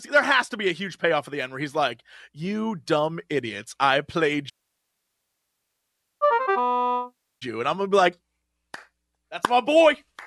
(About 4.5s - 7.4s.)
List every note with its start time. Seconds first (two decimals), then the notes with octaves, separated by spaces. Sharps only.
6.22 D5
6.31 A#4
6.39 C5
6.48 G4
6.56 B3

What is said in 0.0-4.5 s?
there has to be a huge payoff at the end where he's like, "You dumb idiots, I played